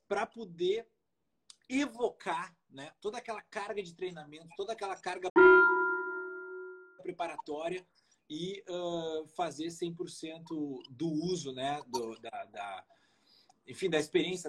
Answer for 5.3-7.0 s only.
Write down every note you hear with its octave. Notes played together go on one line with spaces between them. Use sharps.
E4 F#4 F6